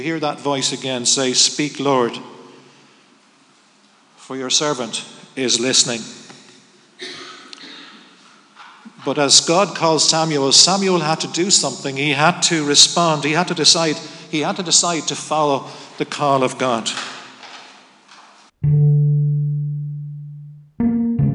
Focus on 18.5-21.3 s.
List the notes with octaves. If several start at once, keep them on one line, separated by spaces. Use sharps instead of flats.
D3
A#3
C#3 G3 G#3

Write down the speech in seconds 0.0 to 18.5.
hear that voice again, say, Speak, Lord for your servant is listening. But as God calls Samuel, Samuel had to do something. He had to respond. He had to decide. He had to decide to follow the call of God.